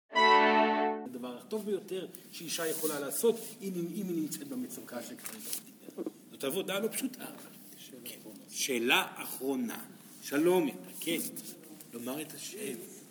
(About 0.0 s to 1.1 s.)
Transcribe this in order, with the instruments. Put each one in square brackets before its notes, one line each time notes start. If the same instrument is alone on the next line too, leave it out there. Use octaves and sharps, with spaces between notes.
[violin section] A3 D4 F#4 A4 B5